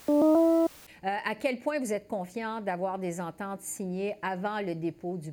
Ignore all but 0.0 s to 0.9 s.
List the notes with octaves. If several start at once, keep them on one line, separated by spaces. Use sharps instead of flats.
D4
D#4
E4